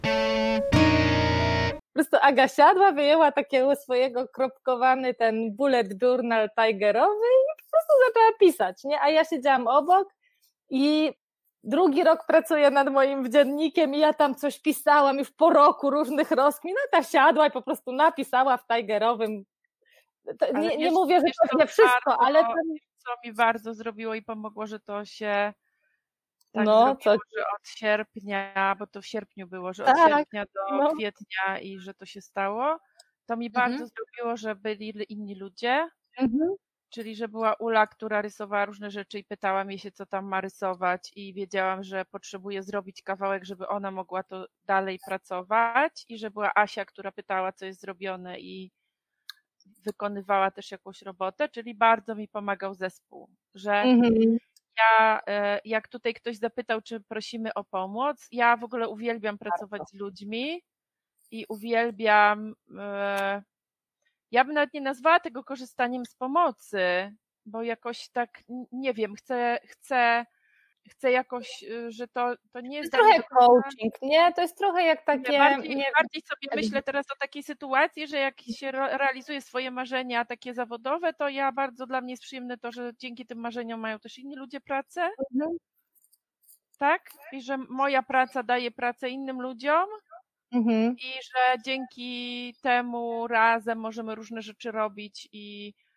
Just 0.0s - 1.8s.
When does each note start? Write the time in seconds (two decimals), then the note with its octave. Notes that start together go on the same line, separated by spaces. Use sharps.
0.05 A3 C#5
0.73 F2 A#2 D4 D#4 A#4 C#5 D#5
1.38 E5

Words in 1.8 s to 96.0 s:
Po prostu Aga siadła, wyjęła takiego swojego kropkowany ten bullet journal tigerowy i po prostu zaczęła pisać, nie? A ja siedziałam obok i drugi rok pracuję nad moim dziennikiem i ja tam coś pisałam już po roku różnych rozkmin, no ta siadła i po prostu napisała w tigerowym. Nie, nie mówię, że to nie wszystko, ale to, Co mi bardzo zrobiło i pomogło, że to się tak No, zrobiło, co- że od sierpnia, bo to w sierpniu było, że od Tak, sierpnia do no. kwietnia i że to się stało, to mi Mhm. bardzo zrobiło, że byli inni ludzie, mhm. Czyli, że była Ula, która rysowała różne rzeczy i pytała mnie się, co tam ma rysować, i wiedziałam, że potrzebuję zrobić kawałek, żeby ona mogła to dalej pracować, i że była Asia, która pytała, co jest zrobione i wykonywała też jakąś robotę, czyli bardzo mi pomagał zespół, że Mhm. Ja, e, jak tutaj ktoś zapytał, czy prosimy o pomoc, ja w ogóle uwielbiam pracować z ludźmi i uwielbiam, e, ja bym nawet nie nazwała tego korzystaniem z pomocy, bo jakoś tak, nie wiem, chcę, chcę, chcę jakoś, y, że to, to nie To jest jest dla trochę końca- coaching, nie? To jest trochę jak takie, nie, bardziej, nie, bardziej sobie myślę teraz o takiej sytuacji, że jak się re- realizuje swoje marzenia takie zawodowe, to ja bardzo dla mnie jest przyjemne to, że dzięki tym marzeniom mają też inni ludzie pracę, Mhm. tak? I że moja praca daje pracę innym ludziom Mhm. i że dzięki temu razem możemy różne rzeczy robić i